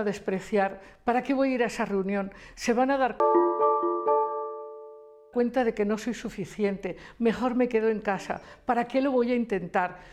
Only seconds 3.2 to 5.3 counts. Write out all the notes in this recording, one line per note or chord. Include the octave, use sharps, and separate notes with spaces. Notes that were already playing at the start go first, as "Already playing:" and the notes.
Already playing: F4 A4 D5 A5 D6
F4
A4 D5 A5 D6
F4
A4 D5 A5 D6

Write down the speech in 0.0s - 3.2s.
a despreciar, ¿para qué voy a ir a esa reunión? Se van a dar